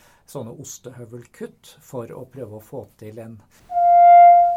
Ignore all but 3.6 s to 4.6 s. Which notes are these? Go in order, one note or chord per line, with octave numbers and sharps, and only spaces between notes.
F5